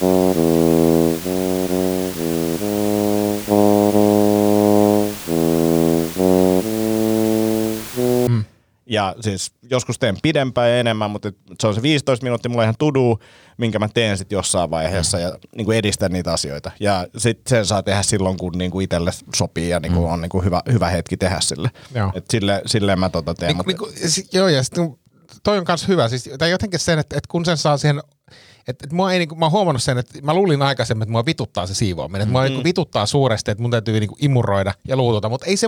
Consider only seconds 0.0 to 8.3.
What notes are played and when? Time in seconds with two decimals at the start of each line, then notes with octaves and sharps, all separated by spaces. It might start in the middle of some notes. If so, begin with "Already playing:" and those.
Already playing: F#2
0.34 E2
1.24 F#2
1.68 F#2
2.14 E2
2.59 G#2
3.48 G#2
3.93 G#2
5.27 E2
6.17 F#2
6.62 A2
7.96 B2